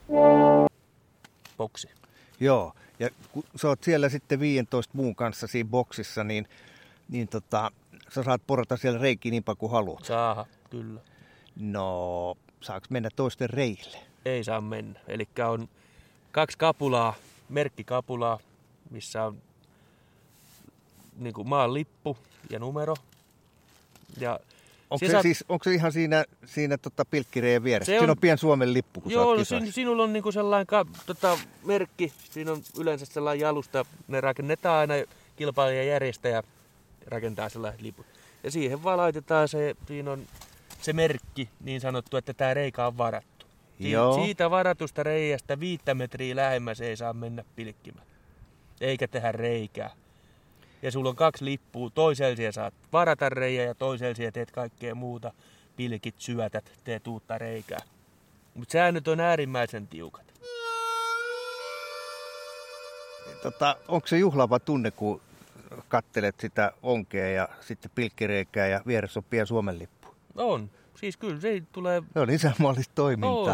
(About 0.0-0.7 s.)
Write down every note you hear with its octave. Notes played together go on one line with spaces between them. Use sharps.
D2 D3 D4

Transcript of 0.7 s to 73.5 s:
boksi. Joo, ja kun sä oot siellä sitten 15 muun kanssa siinä boksissa, niin, niin tota, sä saat porata siellä reikiin niin paljon kuin haluat. Saaha, kyllä. No, saaks mennä toisten reille? Ei saa mennä. Eli on kaksi kapulaa, merkkikapulaa, missä on niin kuin maan lippu ja numero. Ja Onko Se saat- siis, onko se ihan siinä, siinä tota pilkkireijän vieressä? Se Siinä on- on pien Suomen lippu, kun Joo, no sin, sinulla on niinku sellainen ka, tota, merkki, siinä on yleensä sellainen jalusta, ne rakennetaan aina kilpailija järjestäjä rakentaa sellainen liput. Ja siihen vaan laitetaan se, siinä on se merkki niin sanottu, että tämä reikä on varattu. Joo. Siitä varatusta reiästä viittä metriä lähemmäs ei saa mennä pilkkimään. Eikä tehdä reikää. Ja sulla on kaksi lippua, toisella saat varata reijä ja toisella teet kaikkea muuta. Pilkit, syötät, teet uutta reikää. Mutta säännöt on äärimmäisen tiukat. Tota, onko se juhlava tunne, kun kattelet sitä onkea ja sitten pilkkireikää ja vieressä on pien Suomen lippu? On. Siis kyllä se tulee... Se on isänmaallista toimintaa.